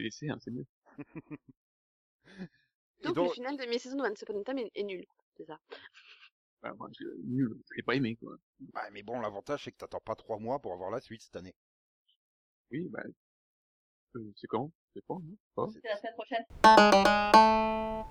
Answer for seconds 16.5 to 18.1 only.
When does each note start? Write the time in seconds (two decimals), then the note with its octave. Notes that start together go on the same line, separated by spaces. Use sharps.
16.64 A3
16.77 G#3
16.92 G3
17.05 G#3
17.34 A3